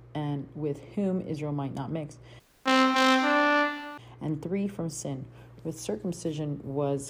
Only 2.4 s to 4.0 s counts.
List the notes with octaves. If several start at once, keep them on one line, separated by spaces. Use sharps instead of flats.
C4
C4
D4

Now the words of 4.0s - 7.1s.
and three from sin, With circumcision was